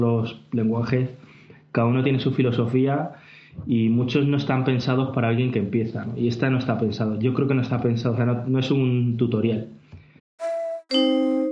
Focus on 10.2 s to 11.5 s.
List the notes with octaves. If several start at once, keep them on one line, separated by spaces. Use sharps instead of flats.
E5
C4 D#4 C5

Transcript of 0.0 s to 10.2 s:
los lenguajes cada uno tiene su filosofía y muchos no están pensados para alguien que empieza. Y esta no está pensado. Yo creo que no está pensado, o sea, no, es un tutorial.